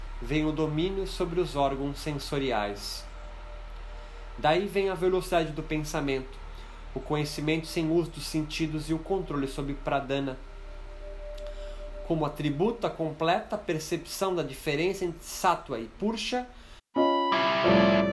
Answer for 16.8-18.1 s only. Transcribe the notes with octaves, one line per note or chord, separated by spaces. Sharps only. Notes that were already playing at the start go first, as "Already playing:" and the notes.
C#4 F4 D#5 B5
G3 E4
C2 A2 F3 D5